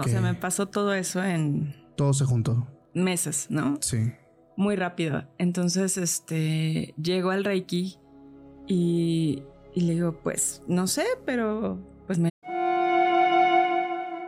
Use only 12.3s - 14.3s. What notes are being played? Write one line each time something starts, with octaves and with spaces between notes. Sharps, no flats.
F4 F#5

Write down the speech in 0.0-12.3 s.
sea, me pasó todo eso en... Todo se juntó. Meses, ¿no? Sí muy rápido. Entonces, este, llego al Reiki y, le digo, pues, no sé, pero pues me